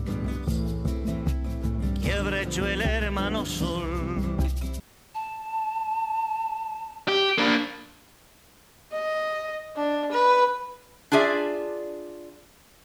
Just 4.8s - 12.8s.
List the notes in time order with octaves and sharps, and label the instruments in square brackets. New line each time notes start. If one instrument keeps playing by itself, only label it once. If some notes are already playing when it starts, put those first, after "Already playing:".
[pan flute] A5
[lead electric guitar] G4
[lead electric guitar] A#3 D4 [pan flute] B5
[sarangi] D#5
D4
B4
[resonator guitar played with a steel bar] D4 F4 G#4 D5 E5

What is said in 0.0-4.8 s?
¿Qué habrá hecho el hermano sol?